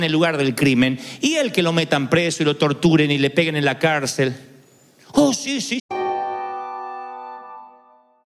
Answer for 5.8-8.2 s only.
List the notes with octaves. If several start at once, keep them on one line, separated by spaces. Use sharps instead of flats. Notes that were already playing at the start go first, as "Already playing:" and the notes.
B3 F#4 D#5 G5 A5 D6